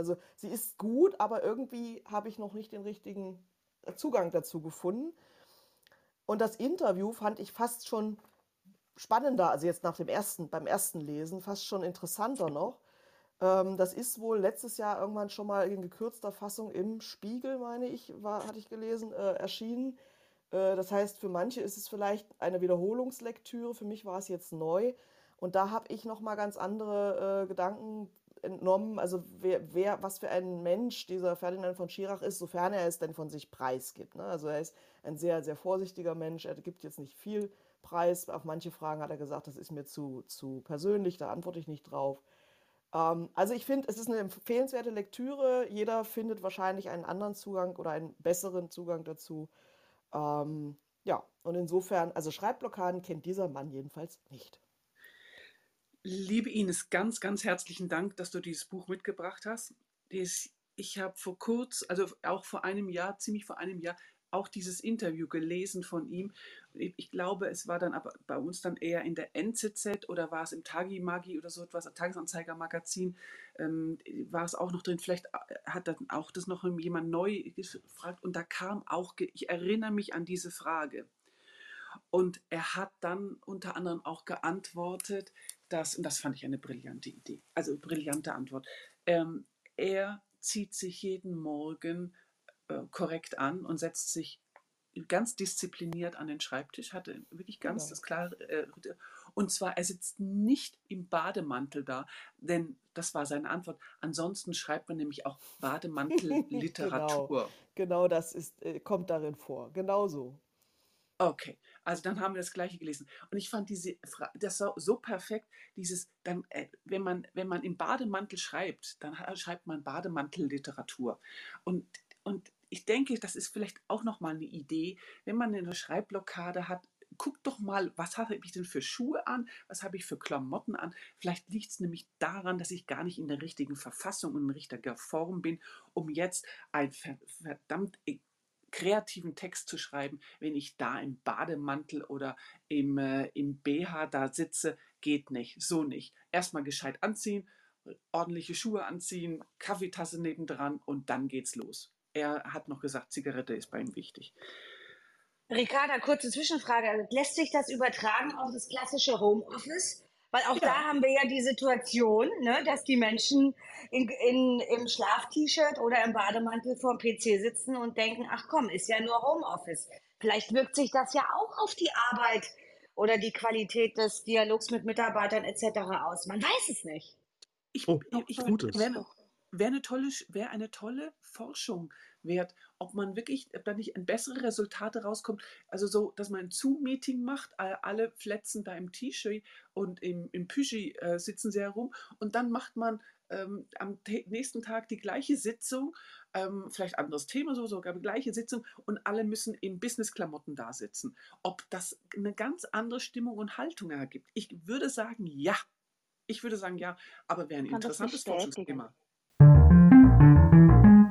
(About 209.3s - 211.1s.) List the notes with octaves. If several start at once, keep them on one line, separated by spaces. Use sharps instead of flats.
D3
D#2
F3
C4
A#1
D3
E2
E3
A#1
G#3